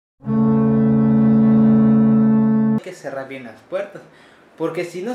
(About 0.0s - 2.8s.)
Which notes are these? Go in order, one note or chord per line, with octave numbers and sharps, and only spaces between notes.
C#3 A3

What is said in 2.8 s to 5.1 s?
que cerrar bien las puertas. Porque si no